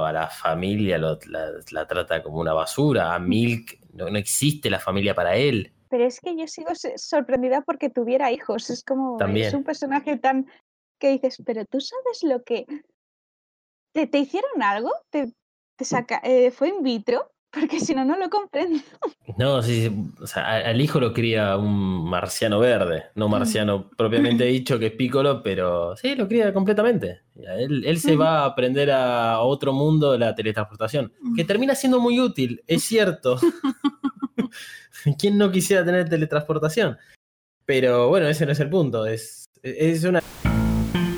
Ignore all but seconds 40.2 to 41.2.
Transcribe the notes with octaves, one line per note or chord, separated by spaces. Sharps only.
A1
F3